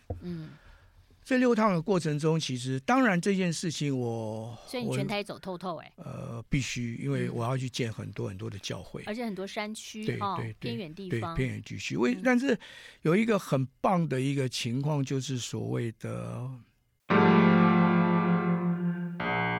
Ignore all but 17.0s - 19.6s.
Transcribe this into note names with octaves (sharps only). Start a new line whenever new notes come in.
G#2 F3 G3 A3
A#1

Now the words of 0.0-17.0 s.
嗯，这六趟的过程中，其实当然这件事情我，所以你全台走透透哎。呃，必须，因为我要去见很多很多的教会，而且很多山区，对对，偏远地方，偏远地区。为但是有一个很棒的一个情况，就是所谓的。